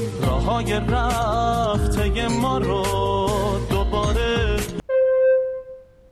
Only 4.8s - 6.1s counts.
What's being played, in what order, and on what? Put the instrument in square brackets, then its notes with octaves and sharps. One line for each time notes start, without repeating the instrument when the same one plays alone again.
[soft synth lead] C5